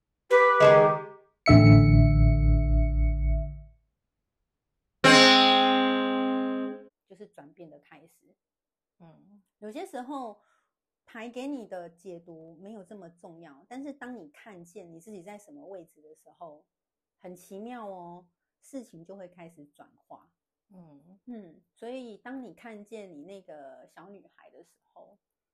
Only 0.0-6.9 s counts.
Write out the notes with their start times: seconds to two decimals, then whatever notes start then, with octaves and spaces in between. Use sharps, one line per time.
0.30 G4 B4
0.60 D#3 F3 G#3
1.46 A1 D3 E5 C#7
5.04 G#3 C4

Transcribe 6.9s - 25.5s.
就是转变的开始。”嗯，有些时候。牌给你的解读没有这么重要，但是当你看见你自己在什么位置的时候，很奇妙哦，事情就会开始转化。嗯嗯，所以当你看见你那个小女孩的时候，